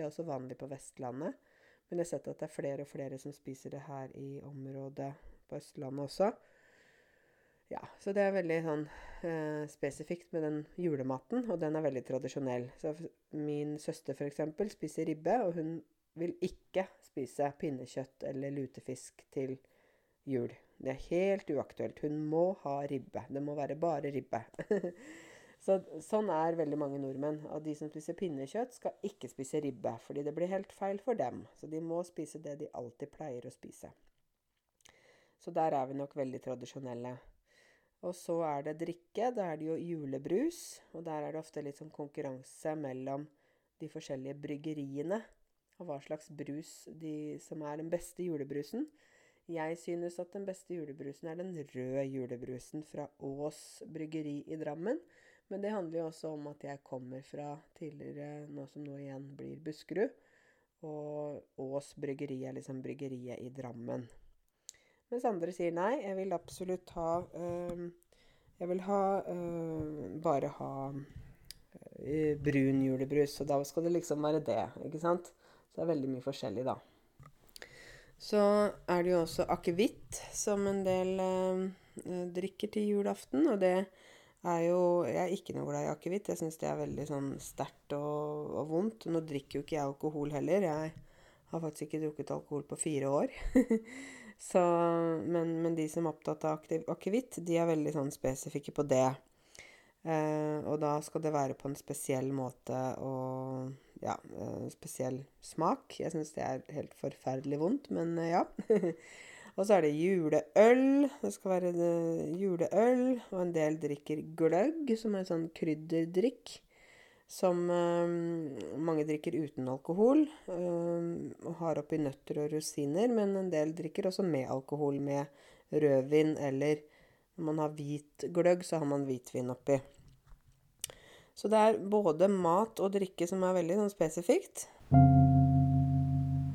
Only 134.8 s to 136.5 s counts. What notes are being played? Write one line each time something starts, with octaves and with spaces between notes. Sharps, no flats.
F2 C#3 C4 F5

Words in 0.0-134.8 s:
er også vanlig på Vestlandet. Men jeg har sett at det er flere og flere som spiser det her i området på Østlandet også. Ja, så det er veldig sånn uh, spesifikt med den julematen, og den er veldig tradisjonell. Så min søster f.eks. spiser ribbe, og hun vil ikke spise pinnekjøtt eller lutefisk til jul. Det er helt uaktuelt. Hun må ha ribbe. Det må være bare ribbe. Så, sånn er veldig mange nordmenn. Og de som spiser pinnekjøtt, skal ikke spise ribbe, fordi det blir helt feil for dem. Så de må spise det de alltid pleier å spise. Så der er vi nok veldig tradisjonelle. Og så er det drikke. Da er det jo julebrus. Og der er det ofte litt sånn konkurranse mellom de forskjellige bryggeriene. Og hva slags brus de, som er den beste julebrusen. Jeg synes at den beste julebrusen er den røde julebrusen fra Ås bryggeri i Drammen. Men det handler jo også om at jeg kommer fra tidligere, nå som nå igjen blir Buskerud. Og Ås bryggeri er liksom bryggeriet i Drammen. Mens andre sier nei, jeg vil absolutt ha øh, Jeg vil ha øh, bare ha øh, brun julebrus. Og da skal det liksom være det, ikke sant? Så det er veldig mye forskjellig, da. Så er det jo også akevitt, som en del drikker til julaften. Og det er jo Jeg er ikke noe glad i akevitt. Jeg syns det er veldig sånn sterkt og, og, vondt. Nå drikker jo ikke jeg alkohol heller. Jeg har faktisk ikke drukket alkohol på fire år. Så, men, men, de som er opptatt av akevitt, de er veldig sånn spesifikke på det. Eh, og da skal det være på en spesiell måte og ja, spesiell smak. Jeg syns det er helt forferdelig vondt, men eh, ja. Og så er det juleøl. Det skal være juleøl. Og en del drikker gløgg, som er en sånn krydderdrikk. Som um, mange drikker uten alkohol. Um, og har oppi nøtter og rosiner. Men en del drikker også med alkohol, med rødvin eller når man har hvit gløgg, så har man hvitvin oppi. Så det er både mat og drikke som er veldig sånn spesifikt.